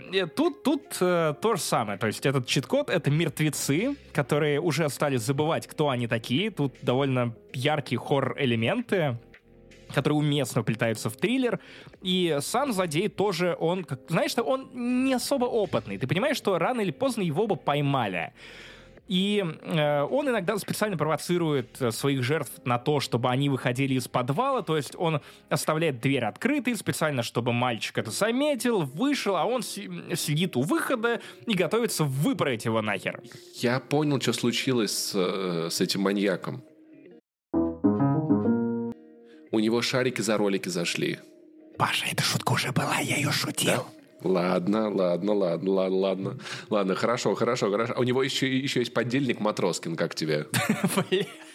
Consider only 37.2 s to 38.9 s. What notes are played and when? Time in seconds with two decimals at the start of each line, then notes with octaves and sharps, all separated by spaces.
37.54 E2 E3
37.84 G#2 G#3
37.99 C#3
38.14 D#3
38.29 G#2 G#3
38.45 A#2 A#3